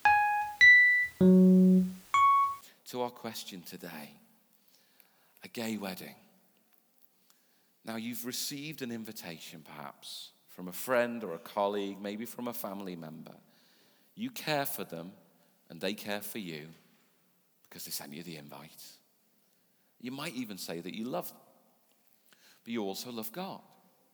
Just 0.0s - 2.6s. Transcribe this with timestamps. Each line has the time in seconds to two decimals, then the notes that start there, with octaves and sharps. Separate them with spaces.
0.05 G#5
0.61 B6
1.21 F#3
2.14 C#6